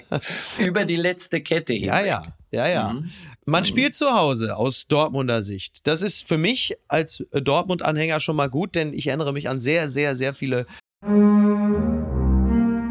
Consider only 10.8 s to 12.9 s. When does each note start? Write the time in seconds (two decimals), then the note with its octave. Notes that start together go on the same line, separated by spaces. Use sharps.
11.05 G#3
11.76 D#2
12.06 C2
12.47 A#3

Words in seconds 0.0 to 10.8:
Über die letzte Kette Ja, hinweg. ja, ja, ja. Mhm. Man spielt zu Hause aus Dortmunder Sicht. Das ist für mich als Dortmund-Anhänger schon mal gut, denn ich erinnere mich an sehr, sehr, sehr viele